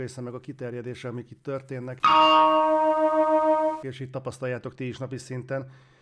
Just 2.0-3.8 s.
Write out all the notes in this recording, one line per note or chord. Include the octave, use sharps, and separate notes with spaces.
D#4 A#5 C#6 D#6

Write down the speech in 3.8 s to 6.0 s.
és itt tapasztaljátok ti is napi szinten,